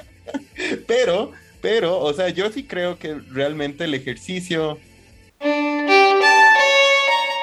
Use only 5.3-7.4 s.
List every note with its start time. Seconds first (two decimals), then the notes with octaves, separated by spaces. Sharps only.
5.42 D4
5.88 G4
6.22 A5
6.57 C#5
7.09 A#5